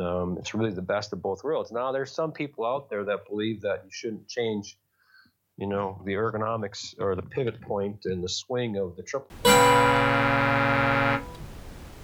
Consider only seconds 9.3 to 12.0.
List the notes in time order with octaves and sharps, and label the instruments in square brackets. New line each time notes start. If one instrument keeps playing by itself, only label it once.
[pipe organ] A#2 C#3 [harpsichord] B4 F5 G5